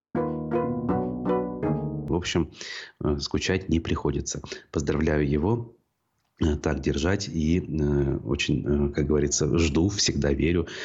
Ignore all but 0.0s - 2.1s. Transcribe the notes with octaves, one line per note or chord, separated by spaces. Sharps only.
D#2 D#3 A#3 F4 B4
A#2 A#3 F4 B4
B2
A#2
B1 B2 F#3 D4 F#4 B4
F#3 D4 F#4 B4
D2 D3 D#3 A#3 D#4 G#4